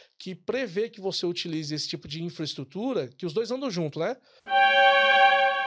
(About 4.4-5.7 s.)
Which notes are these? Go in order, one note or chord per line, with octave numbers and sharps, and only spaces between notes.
C#5 G5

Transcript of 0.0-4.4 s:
que prevê que você utilize esse tipo de infraestrutura, que os dois andam junto, né?